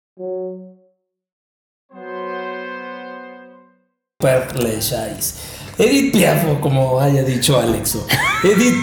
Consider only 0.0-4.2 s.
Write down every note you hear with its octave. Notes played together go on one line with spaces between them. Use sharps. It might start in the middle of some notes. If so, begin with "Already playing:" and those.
F#3
F#3 B3 C5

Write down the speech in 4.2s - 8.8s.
Père Lachaise. Edith Piaf, o como haya dicho Alexo, Edith